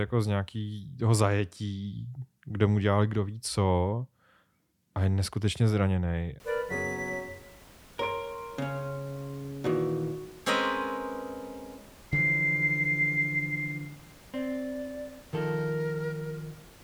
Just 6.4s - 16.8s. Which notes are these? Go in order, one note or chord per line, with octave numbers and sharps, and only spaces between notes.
A#4 B4 D5
F#1 F#3 B3 G#4 C#5 B6
A#4 C#5 C6 D7
C#3 C#4
A#2 D#3 E3 F#4
G#3 C4 C#4 A#4 B4 D#5
D3 E3 F3 C7
C4 D5
D#3 F3 A4 A#4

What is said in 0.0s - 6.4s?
jako z nějakého zajetí, kde mu dělali kdo ví co a je neskutečně zraněný